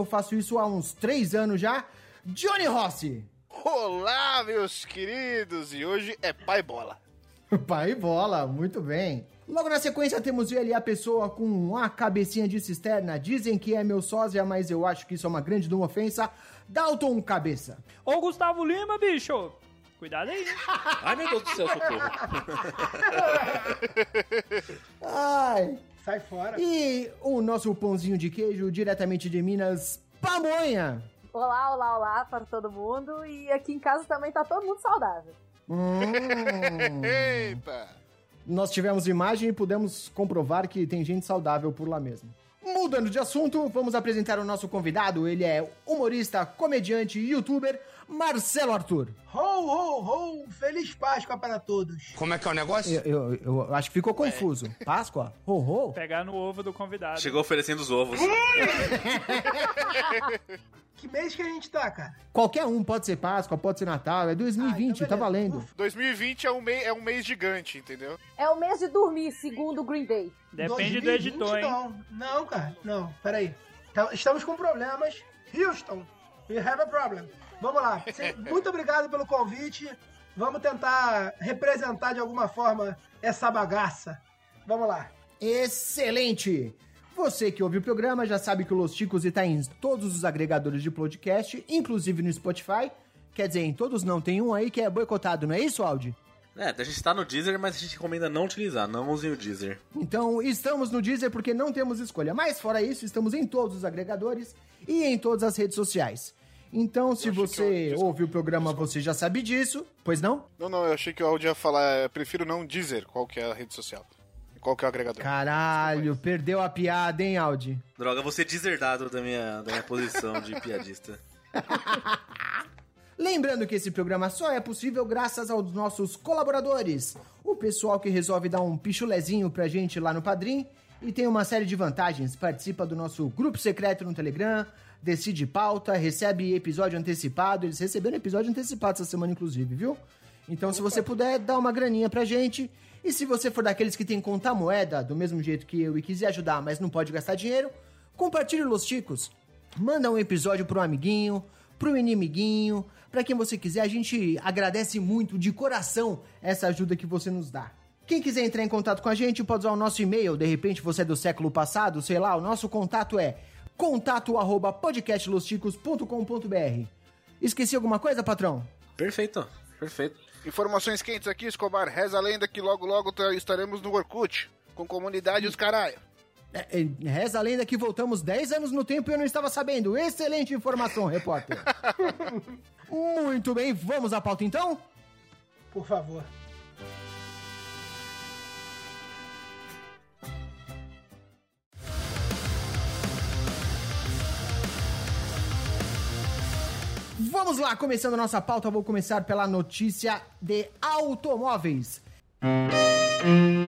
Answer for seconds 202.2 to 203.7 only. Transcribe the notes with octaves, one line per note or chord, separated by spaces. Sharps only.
C3
D#5
F3